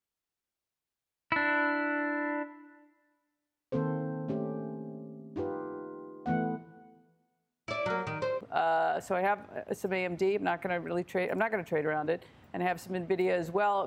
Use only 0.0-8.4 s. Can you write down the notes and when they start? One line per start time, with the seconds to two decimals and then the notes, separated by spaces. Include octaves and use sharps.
1.32 D4 E4
3.72 D#3 A#3 C4 A4 C5
4.28 A3 C#4 G4
5.36 D#4 F4 G4 B4
6.26 E3 A3 B3 F#5
7.68 E4 D5
7.86 F#3 A#3
8.07 D#3
8.22 C5